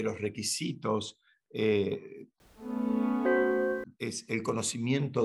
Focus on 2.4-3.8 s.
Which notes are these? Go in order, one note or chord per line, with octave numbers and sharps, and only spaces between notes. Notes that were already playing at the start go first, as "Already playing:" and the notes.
A3 B3 C#4
F#4 C5 B6